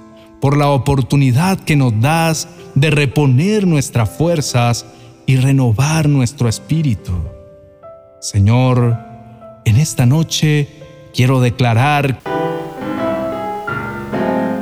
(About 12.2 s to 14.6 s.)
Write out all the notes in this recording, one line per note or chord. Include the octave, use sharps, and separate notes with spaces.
D3 E3 G4 B4
G#2 C4
C2 E4 E5
G#4
C#2 A#2 F6
A2 F#3 G#3 C4 D#5 F5